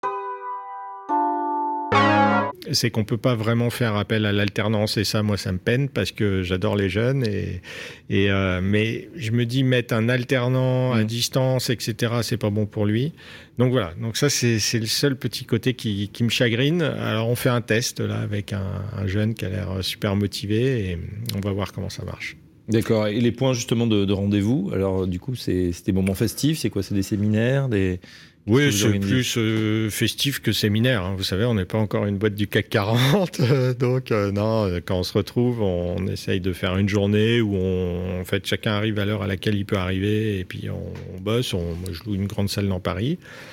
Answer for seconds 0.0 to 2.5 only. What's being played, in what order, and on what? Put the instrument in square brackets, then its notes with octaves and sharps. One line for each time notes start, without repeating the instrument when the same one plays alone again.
[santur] G4 B4 D#6
D4 F4
[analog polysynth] G#2 C#4
[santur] B4 D5 A#5